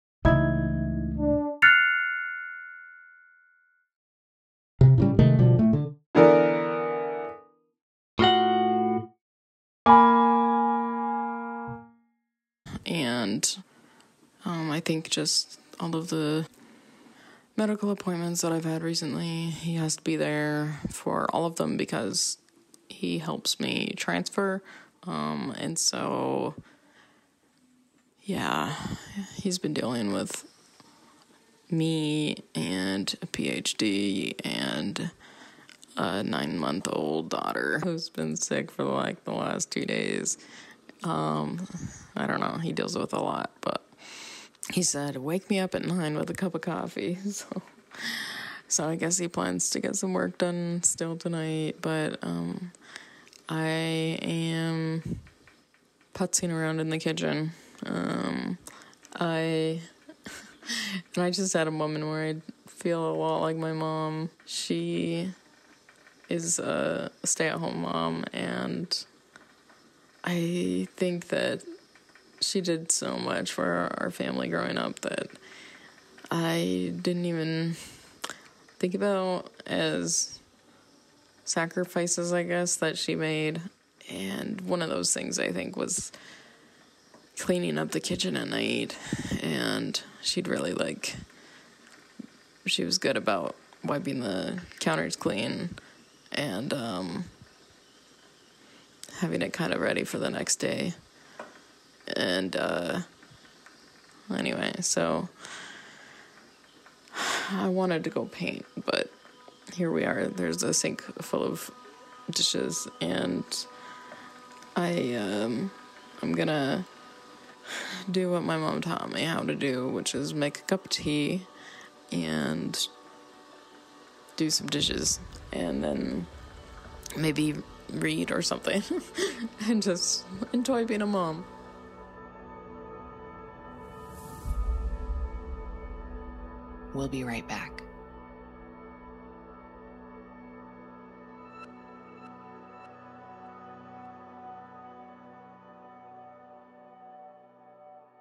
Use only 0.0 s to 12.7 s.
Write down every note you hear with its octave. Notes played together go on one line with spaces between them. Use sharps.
C#2 A2 C#3 E3 D#4 E4 G#6
D4
F6 F#6 A6 C7 C#7 F7
C3
A2 C#3 G3
C3 D#3 G#3 A3
B2 D3 F3 G3
A2 A3
D3
D3 E3 B3 D4 A#4
A2 F4 F#4 F#5
A#3 G#5 B5 D6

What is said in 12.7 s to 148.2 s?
and um, I think just all of the medical appointments that I've had recently. He has to be there for all of them because he helps me transfer. Um, and so, yeah, he's been dealing with me and a PhD and a nine month old daughter who's been sick for like the last two days. Um, I don't know, he deals with a lot, but he said, "Wake me up at nine with a cup of coffee." So, so I guess he plans to get some work done still tonight. But um, I am putzing around in the kitchen. Um, I and I just had a moment where I feel a lot like my mom. She is a stay-at-home mom, and I think that she did so much for our family growing up that I didn't even think about as sacrifices, I guess, that she made. And one of those things I think was cleaning up the kitchen at night. And she'd really like, she was good about wiping the counters clean and um, having it kind of ready for the next day and uh, anyway, so I wanted to go paint, but here we are. There's a sink full of dishes, and I um, I'm gonna do what my mom taught me how to do, which is make a cup of tea and do some dishes, and then maybe read or something, and just enjoy being a mom. We'll be right back.